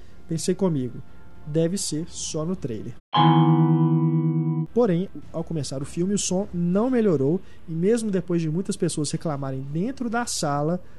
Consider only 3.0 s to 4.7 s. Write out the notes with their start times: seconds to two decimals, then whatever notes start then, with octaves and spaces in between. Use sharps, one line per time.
3.14 D#3 E3 B3 G#5 C6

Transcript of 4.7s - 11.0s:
Porém, ao começar o filme, o som não melhorou e mesmo depois de muitas pessoas reclamarem dentro da sala